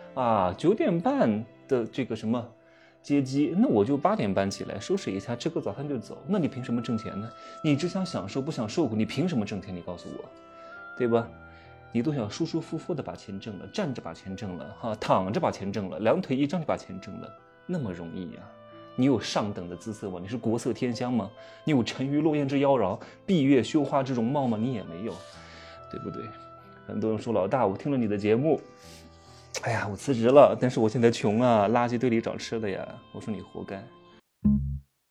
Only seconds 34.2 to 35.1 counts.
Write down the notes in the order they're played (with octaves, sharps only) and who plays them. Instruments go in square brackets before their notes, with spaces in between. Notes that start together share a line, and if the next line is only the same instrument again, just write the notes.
[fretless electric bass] C#2 G#3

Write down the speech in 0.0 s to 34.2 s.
啊！九点半的这个什么？接机，那我就八点半起来收拾一下，吃个早餐就走。那你凭什么挣钱呢？你只想享受，不想受苦，你凭什么挣钱？你告诉我，对吧？你都想舒舒服服的把钱挣了，站着把钱挣了，哈，躺着把钱挣了，两腿一张就把钱挣了，那么容易呀？你有上等的姿色吗？你是国色天香吗？你有沉鱼落雁之妖娆，闭月羞花之容貌吗？你也没有，对不对？很多人说老大，我听了你的节目。哎呀，我辞职了，但是我现在穷啊，垃圾堆里找吃的呀。我说你活该。